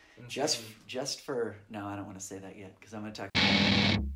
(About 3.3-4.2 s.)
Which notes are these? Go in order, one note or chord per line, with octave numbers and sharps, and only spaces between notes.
C#2 G2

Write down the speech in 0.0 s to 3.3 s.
just Insane. just for no, I don't want to say that yet because I'm going to talk